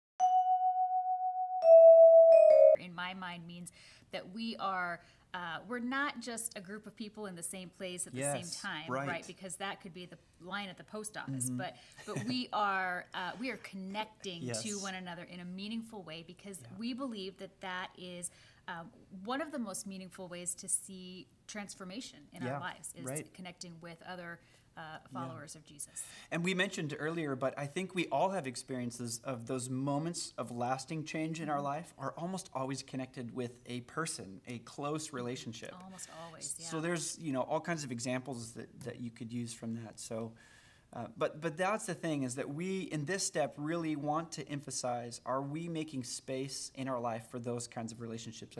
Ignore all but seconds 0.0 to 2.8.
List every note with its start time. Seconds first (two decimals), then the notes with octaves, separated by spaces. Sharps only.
0.20 F#5
1.62 E5
2.32 D#5
2.50 C#5